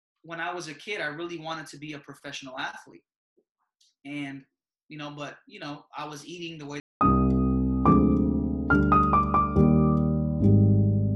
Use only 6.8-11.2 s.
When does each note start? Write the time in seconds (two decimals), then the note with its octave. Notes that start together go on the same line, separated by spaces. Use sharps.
7.01 C2 C3 G3 D#6
7.86 D2 C3 F3 G#3 D6
8.70 D2 D3 G3 F6
8.92 D#6
9.13 D6
9.34 D6
9.56 D#2 D#3 G3
10.40 G#1 G#2 D#3 G3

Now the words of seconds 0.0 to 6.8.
when I was a kid, I really wanted to be a professional athlete, and you know, but you know, I was eating the way